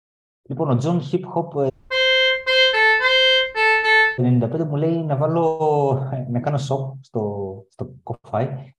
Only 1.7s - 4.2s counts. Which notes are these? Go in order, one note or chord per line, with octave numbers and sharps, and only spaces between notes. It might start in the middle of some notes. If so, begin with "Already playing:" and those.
C5
C5
A4
C5
A4
A4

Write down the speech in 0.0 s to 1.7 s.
Λοιπόν, ο John Hip Hop